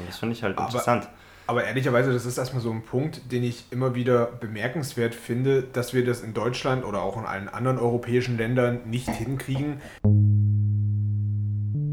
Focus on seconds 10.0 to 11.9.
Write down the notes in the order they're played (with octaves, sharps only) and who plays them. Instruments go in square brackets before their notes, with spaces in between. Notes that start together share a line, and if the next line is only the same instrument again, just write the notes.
[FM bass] G#2
D3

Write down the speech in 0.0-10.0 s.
Das finde ich halt aber, interessant. Aber ehrlicherweise, das ist erstmal so ein Punkt, den ich immer wieder bemerkenswert finde, dass wir das in Deutschland oder auch in allen anderen europäischen Ländern nicht hinkriegen,